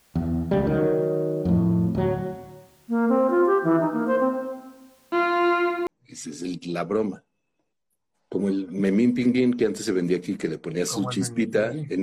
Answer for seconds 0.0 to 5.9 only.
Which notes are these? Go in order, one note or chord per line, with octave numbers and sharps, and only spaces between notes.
E2
C#2 G3
D#3 F#3
F2 A2
D1 F#3
A#3
C4
F4
G4
E3
D#4
A#3
C5
C4
F4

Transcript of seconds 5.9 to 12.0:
esa es la broma. Como el memín pinguín que antes se vendía aquí, que le ponías su chispita, en